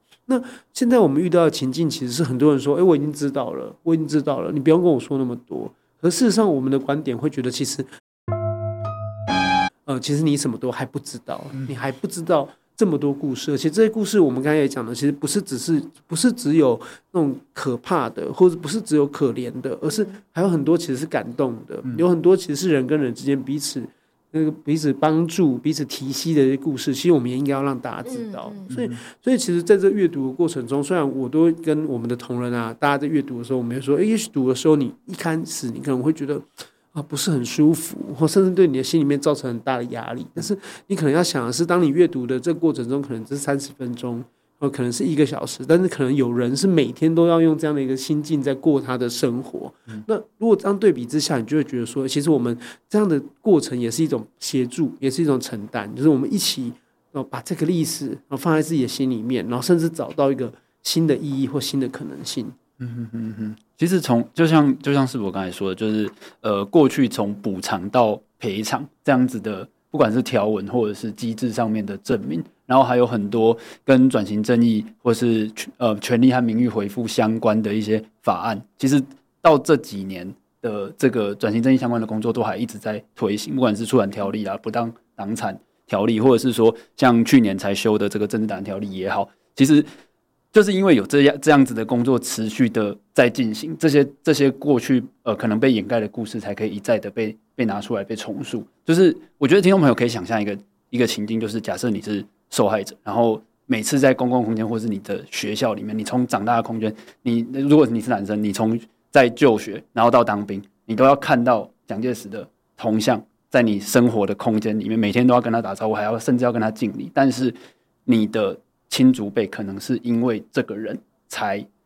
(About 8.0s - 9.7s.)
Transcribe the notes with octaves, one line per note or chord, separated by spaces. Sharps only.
G#2 F4 E5
D#6
C2 F#2 G5 G#5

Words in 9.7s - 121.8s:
呃，其实你什么都还不知道，你还不知道。这么多故事，而且这些故事我们刚才也讲了，其实不是只是不是只有那种可怕的，或者不是只有可怜的，而是还有很多其实是感动的，有很多其实是人跟人之间彼此那个彼此帮助、彼此提携的一些故事。其实我们也应该要让大家知道。所以，所以其实在这阅读的过程中，虽然我都跟我们的同仁啊，大家在阅读的时候，我们也说，也许读的时候，你一开始你可能会觉得。啊，不是很舒服，或甚至对你的心里面造成很大的压力。但是你可能要想的是，当你阅读的这个过程中，可能只是三十分钟，或可能是一个小时，但是可能有人是每天都要用这样的一个心境在过他的生活。嗯、那如果这样对比之下，你就会觉得说，其实我们这样的过程也是一种协助，也是一种承担，就是我们一起哦把这个历史然后放在自己的心里面，然后甚至找到一个新的意义或新的可能性。嗯哼哼哼，其实从就像就像是我刚才说的，就是呃，过去从补偿到赔偿这样子的，不管是条文或者是机制上面的证明，然后还有很多跟转型正义或是呃权利和名誉回复相关的一些法案，其实到这几年的这个转型正义相关的工作都还一直在推行，不管是出版条例啊、不当党产条例，或者是说像去年才修的这个政治档案条例也好，其实。就是因为有这样这样子的工作持续的在进行，这些这些过去呃可能被掩盖的故事，才可以一再的被被拿出来被重塑。就是我觉得听众朋友可以想象一个一个情境，就是假设你是受害者，然后每次在公共空间或是你的学校里面，你从长大的空间，你如果你是男生，你从在就学然后到当兵，你都要看到蒋介石的铜像在你生活的空间里面，每天都要跟他打招呼，还要甚至要跟他敬礼，但是你的。亲族辈可能是因为这个人才